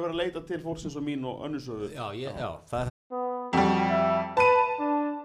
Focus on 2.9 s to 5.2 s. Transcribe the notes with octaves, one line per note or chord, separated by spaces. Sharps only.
B3
F2 G3 F#4
E5
B4 A5 D#7
D4